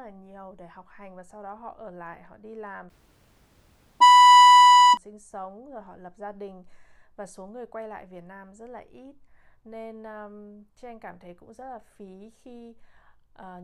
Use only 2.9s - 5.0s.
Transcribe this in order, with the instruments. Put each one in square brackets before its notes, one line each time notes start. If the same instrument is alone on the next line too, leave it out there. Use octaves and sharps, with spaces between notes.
[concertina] B5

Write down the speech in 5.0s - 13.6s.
sinh sống rồi họ lập gia đình và số người quay lại Việt Nam rất là ít. Nên um, chị anh cảm thấy cũng rất là phí khi uh,